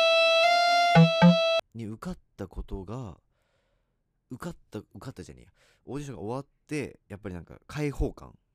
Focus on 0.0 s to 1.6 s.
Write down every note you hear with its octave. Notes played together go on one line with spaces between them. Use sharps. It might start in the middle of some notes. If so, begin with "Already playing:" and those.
Already playing: E5
F5
E3 E5
F3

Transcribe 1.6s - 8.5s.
に受かったことが、受かった、受かったじゃねえや。オーディションが終わって、やっぱりなんか解放感。